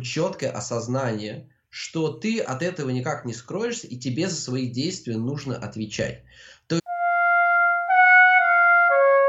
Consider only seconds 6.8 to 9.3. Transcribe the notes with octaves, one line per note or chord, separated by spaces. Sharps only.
F5
F#5
F5
C#5